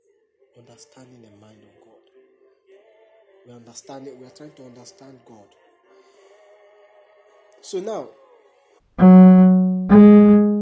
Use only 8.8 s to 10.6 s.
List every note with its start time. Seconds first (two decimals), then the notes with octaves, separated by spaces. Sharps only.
8.99 F#3
9.89 G#3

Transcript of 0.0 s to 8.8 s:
understanding the mind of God. We understand it, we're trying to understand God. So now,